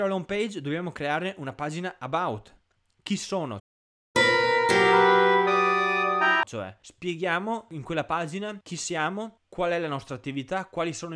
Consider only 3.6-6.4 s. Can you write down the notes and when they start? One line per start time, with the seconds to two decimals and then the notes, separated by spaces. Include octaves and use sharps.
4.16 A#4 B4
4.69 F#3 G4 A#4
4.93 B4
5.47 D5 D#6
6.21 E4 G5 A#5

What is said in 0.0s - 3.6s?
alla home page dobbiamo creare una pagina about. Chi sono,